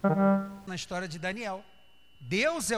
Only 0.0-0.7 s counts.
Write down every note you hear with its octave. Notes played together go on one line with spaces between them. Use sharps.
G3
D#3
G3